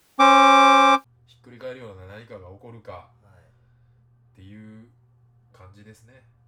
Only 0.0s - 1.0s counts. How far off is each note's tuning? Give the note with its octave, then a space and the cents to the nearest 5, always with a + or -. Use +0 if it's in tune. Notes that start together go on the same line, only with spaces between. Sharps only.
C#4 -25 C5 +0 D6 +0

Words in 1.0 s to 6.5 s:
ひっくり返るような何かが起こるか。はい。っていう感じですね